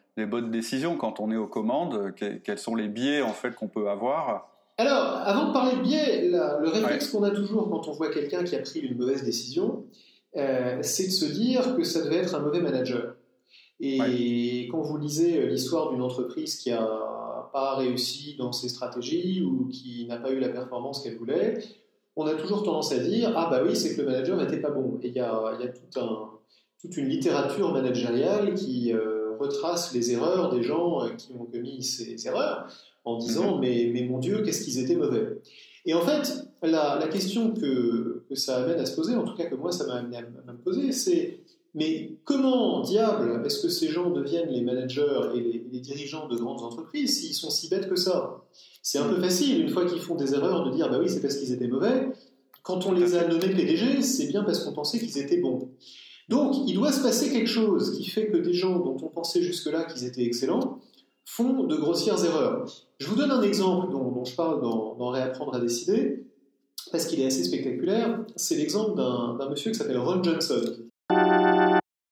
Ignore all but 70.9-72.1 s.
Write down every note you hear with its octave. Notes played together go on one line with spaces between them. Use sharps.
F#3 D#4 F4 G4 F#5 A5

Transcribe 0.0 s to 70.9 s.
les bonnes décisions quand on est aux commandes Quels sont les biais en fait qu'on peut avoir alors, avant de parler de biais, le réflexe qu'on a toujours quand on voit quelqu'un qui a pris une mauvaise décision, c'est de se dire que ça devait être un mauvais manager. Et quand vous lisez l'histoire d'une entreprise qui a pas réussi dans ses stratégies ou qui n'a pas eu la performance qu'elle voulait, on a toujours tendance à dire ah bah oui c'est que le manager n'était pas bon. Et il y a, y a tout un, toute une littérature managériale qui euh, retrace les erreurs des gens euh, qui ont commis ces erreurs en disant mhm. mais, mais mon Dieu qu'est-ce qu'ils étaient mauvais? Et en fait la, la question que, que, ça amène à se poser, en tout cas que moi ça m'a amené à me poser, c'est mais comment, diable, est-ce que ces gens deviennent les managers et les, dirigeants de grandes entreprises s'ils sont si bêtes que ça? C'est un peu facile, une fois qu'ils font des erreurs, de dire bah oui, c'est parce qu'ils étaient mauvais. Quand on les a nommés PDG, c'est bien parce qu'on pensait qu'ils étaient bons. Donc, il doit se passer quelque chose qui fait que des gens dont on pensait jusque-là qu'ils étaient excellents font de grossières erreurs. Je vous donne un exemple dont, je parle dans, Réapprendre à décider parce qu'il est assez spectaculaire, c'est l'exemple d'un monsieur qui s'appelle Ron Johnson.